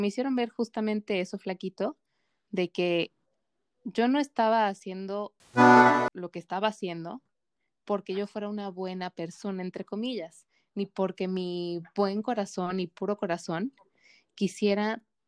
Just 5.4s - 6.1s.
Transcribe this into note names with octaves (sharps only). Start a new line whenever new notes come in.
B2 B3 D4 B4
A4
E5